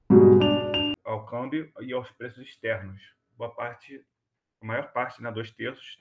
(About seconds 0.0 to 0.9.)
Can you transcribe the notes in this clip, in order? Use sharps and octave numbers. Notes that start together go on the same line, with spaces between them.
G#2 B2 G3 G#3
D4 F7
F7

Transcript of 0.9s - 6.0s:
ao câmbio e aos preços externos. Boa parte, a maior parte, né, dois terços,